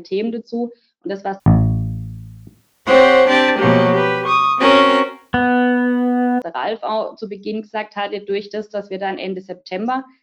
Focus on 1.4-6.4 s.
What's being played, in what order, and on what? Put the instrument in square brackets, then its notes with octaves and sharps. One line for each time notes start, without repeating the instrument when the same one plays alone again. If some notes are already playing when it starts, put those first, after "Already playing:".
[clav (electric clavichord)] A1
[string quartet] C4 G4 C5 C#5 F#5
C4 D4 G4 D5 A5
B2 F3 F#3 G#3 A#3 G4
G4 B4
C#6 D#6
C4 C#4 F#4 A#4
[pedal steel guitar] B3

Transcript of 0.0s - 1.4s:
Themen dazu. Und das, was